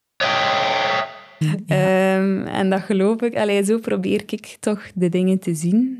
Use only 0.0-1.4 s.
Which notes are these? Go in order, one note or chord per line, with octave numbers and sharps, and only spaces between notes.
C#5 D#5 E5 G5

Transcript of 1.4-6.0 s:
Ja. Ehm, en dat geloof ik. Allee, zo probeer ik toch de dingen te zien.